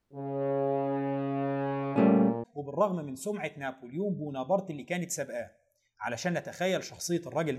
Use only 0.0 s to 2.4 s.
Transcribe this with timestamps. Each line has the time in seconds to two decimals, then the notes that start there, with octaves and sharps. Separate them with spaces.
0.13 C#3
1.96 A#2 G3 A3 C#4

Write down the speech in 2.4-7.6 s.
وبالرغم من سمعة نابليون بونابرت اللي كانت سابقاه. علشان نتخيل شخصية الراجل